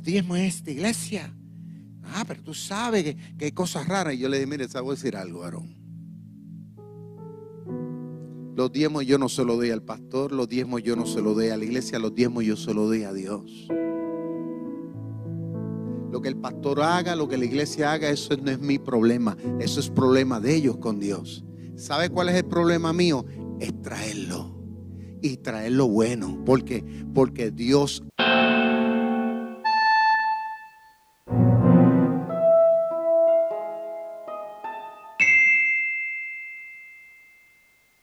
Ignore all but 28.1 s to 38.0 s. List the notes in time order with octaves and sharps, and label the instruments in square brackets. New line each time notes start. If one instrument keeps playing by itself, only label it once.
[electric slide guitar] A3 A#3 F#4 A4 C5 G5
[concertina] A5
[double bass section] G1 F2 A#2 F#3 B3
B2 D#3 F3 F#3 B3 C4
[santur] E5
E4
F5
G#3
D#5
A5
[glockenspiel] C7 C#7 E7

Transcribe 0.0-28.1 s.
diezmos en esta iglesia? Ah, pero tú sabes que, hay cosas raras. Y yo le dije, mire, ¿sabes decir algo, Aarón? Los diezmos yo no se los doy al pastor, los diezmos yo no se los doy a la iglesia, los diezmos yo se los doy a Dios. Lo que el pastor haga, lo que la iglesia haga, eso no es mi problema. Eso es problema de ellos con Dios. ¿Sabe cuál es el problema mío? Es traerlo. Y traerlo bueno. porque Porque Dios